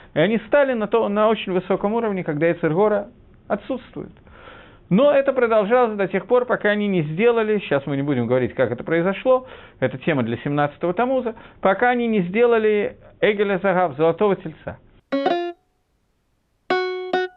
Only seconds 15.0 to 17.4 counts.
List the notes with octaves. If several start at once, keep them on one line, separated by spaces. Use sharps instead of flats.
C#4
F#4
F4
F#4
F#4